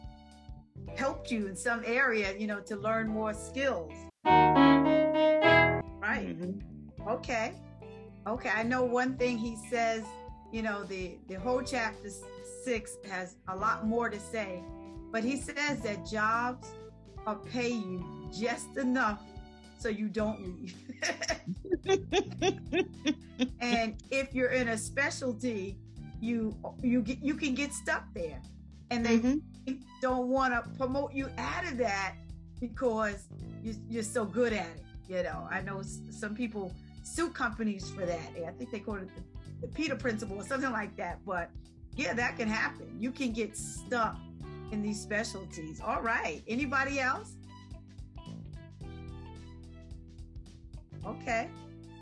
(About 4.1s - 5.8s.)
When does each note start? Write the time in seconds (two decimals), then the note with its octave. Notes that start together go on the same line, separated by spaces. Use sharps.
4.25 D#2 D#3 D#4 F#4
4.55 C#4 E4
4.84 D#4
5.13 D#4
5.42 E2 B2 E4 G#4